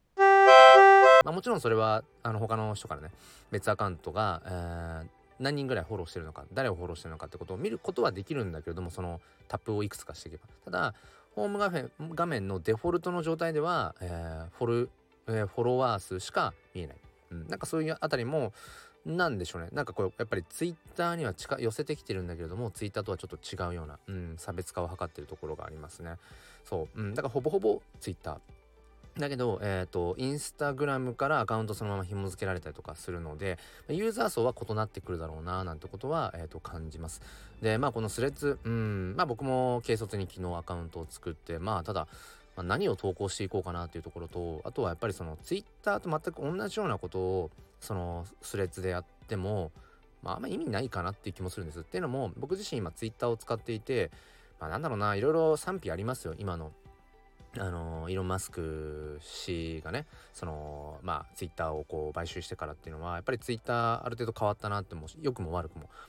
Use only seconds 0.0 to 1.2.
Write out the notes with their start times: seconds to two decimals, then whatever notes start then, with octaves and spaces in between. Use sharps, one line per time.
0.19 G4
0.47 C5 E5 G5
0.75 G4
1.03 C5 E5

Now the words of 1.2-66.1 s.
まあもちろんそれはあの他の人からね別アカウントが、えー、何人ぐらいフォローしてるのか誰をフォローしてるのかってことを見ることはできるんだけれどもそのタップをいくつかしていけば。ただホーム画面画面のデフォルトの状態では、えー、フォル、えー、フォロワー数しか見えない、うん、なんかそういうあたりもなんでしょうね。なんかこれやっぱりツイッターには近寄せてきてるんだけれどもツイッターとはちょっと違うような、うん、差別化を図ってるところがありますね。そう、うん、だからほぼほぼツイッター。だけど、えっ、ー、と、インスタグラムからアカウントそのまま紐付けられたりとかするので、ユーザー層は異なってくるだろうな、なんてことは、えっ、ー、と、感じます。で、まあ、このスレッズ、うん、まあ僕も軽率に昨日アカウントを作って、まあ、ただ、まあ、何を投稿していこうかなっていうところと、あとはやっぱりそのツイッターと全く同じようなことを、そのスレッズでやっても、まあ、あんま意味ないかなっていう気もするんです。っていうのも、僕自身今ツイッターを使っていて、まあ、なんだろうな、いろいろ賛否ありますよ、今の。あのイーロン・マスク氏がねそのまあツイッターをこう買収してからっていうのはやっぱりツイッターある程度変わったなっても良くも悪くも